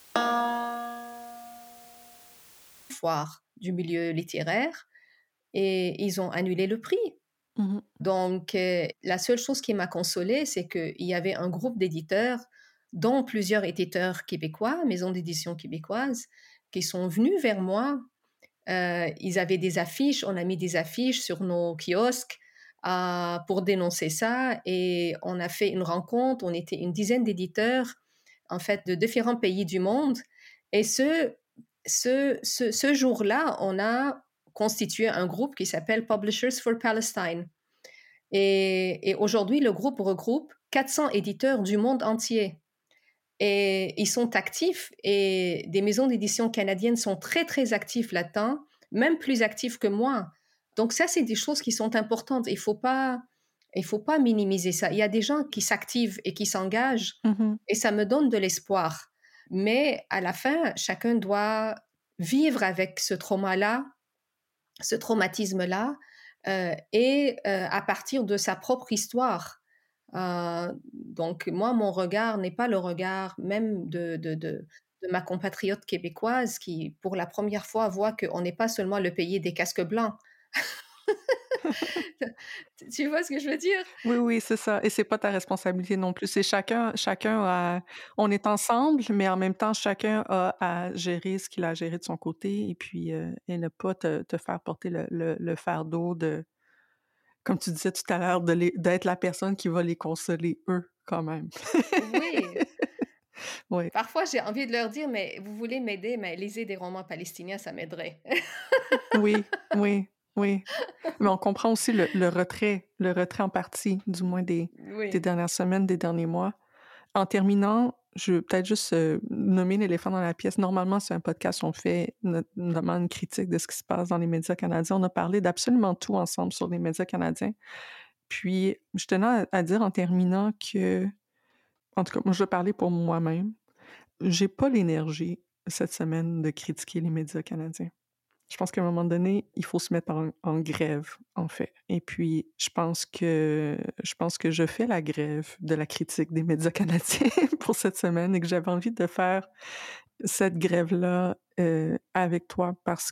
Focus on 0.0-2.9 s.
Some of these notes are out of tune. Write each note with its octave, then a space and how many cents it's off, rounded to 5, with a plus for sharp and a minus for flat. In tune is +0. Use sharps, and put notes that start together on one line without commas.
A#3 +35